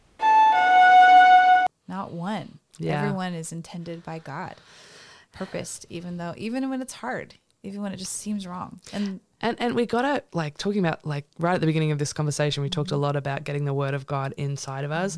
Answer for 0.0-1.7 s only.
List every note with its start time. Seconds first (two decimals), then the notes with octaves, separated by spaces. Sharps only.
0.22 A5
0.55 F#5